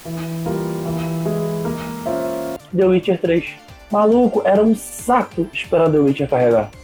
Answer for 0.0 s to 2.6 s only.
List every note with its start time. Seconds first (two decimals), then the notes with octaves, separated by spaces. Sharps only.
0.05 E3
0.46 G3 A#3 F4 A#4
0.86 E3
1.25 G#3 E4 G#4
1.65 A#3
2.06 C#4 F4 C5 E5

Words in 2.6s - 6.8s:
The Witcher 3. Maluco, era um saco esperar The Witcher carregar.